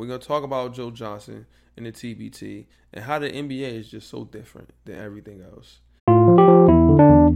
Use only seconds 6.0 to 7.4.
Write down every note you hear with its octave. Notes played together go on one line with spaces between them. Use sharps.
A2 F4
F3
G4
F3
E2 E4
D3
D4
E2